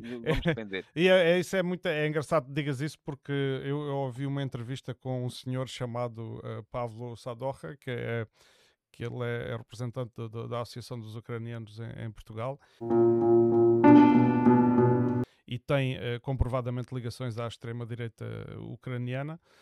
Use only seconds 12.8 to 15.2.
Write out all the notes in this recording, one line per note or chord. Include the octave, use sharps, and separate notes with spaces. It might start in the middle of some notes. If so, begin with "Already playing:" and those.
Already playing: A#2
A#2
A#2
A#2
B2 D4
B2
B2
B2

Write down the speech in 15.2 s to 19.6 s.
e tem uh, comprovadamente ligações à extrema-direita ucraniana.